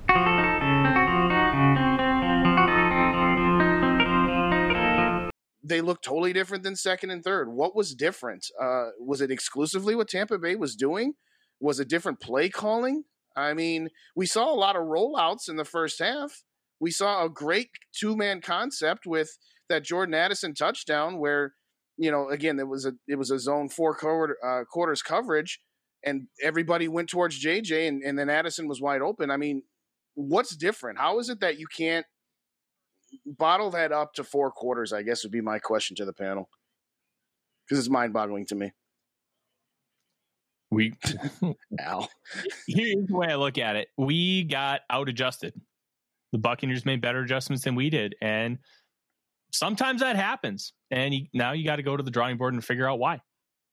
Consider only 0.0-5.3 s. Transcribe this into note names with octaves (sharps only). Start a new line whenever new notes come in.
F#4
F3
A4
D#4
A4
C#3 A4
C4
F#4
F3
D#4 F#4
C#3
C4
C4
F3
F3
F#4
D#4 A4
C4
F3
F3
D#4
C4
A#4
F3 C5
F3
D#4
A#4
A#3 A4
F3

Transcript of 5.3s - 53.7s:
they look totally different than second and third. What was different? Uh, was it exclusively what Tampa Bay was doing? Was it different play calling? I mean, we saw a lot of rollouts in the first half we saw a great two man concept with that Jordan Addison touchdown, where you know again it was a it was a zone four quarter, uh, quarters coverage, and everybody went towards JJ, and, and then Addison was wide open. I mean, what's different? How is it that you can't bottle that up to four quarters? I guess would be my question to the panel because it's mind boggling to me. We, Al. Here's the way I look at it: we got out adjusted the Buccaneers made better adjustments than we did, and sometimes that happens. And you, now you got to go to the drawing board and figure out why.